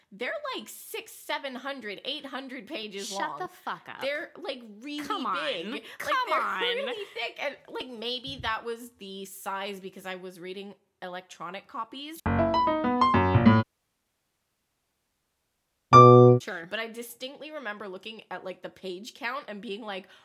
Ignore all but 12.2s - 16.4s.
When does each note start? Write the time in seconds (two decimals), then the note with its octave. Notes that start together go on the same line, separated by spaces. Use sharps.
12.26 F#1
12.39 E4
12.54 B5
12.67 D#4
12.84 B3
13.01 C6
13.14 F#2
13.34 A#1
13.46 A2
15.93 B2 D6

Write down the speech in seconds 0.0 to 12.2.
They're like six, seven hundred, eight hundred pages Shut long. Shut the fuck up. They're like really Come on. big. Like, Come they're on. really thick. And like maybe that was the size because I was reading electronic copies.